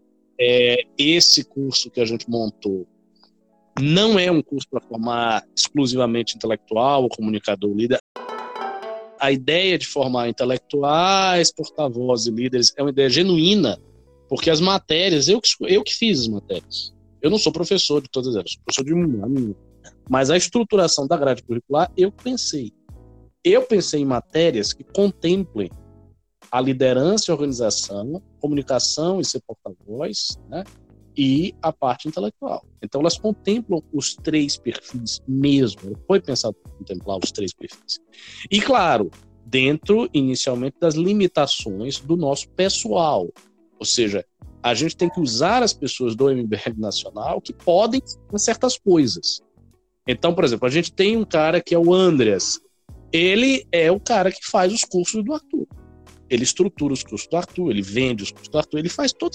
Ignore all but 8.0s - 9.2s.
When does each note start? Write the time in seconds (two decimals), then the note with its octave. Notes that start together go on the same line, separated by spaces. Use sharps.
8.16 B4
8.29 A4
8.38 B4
8.56 A4
8.61 G4
8.82 A3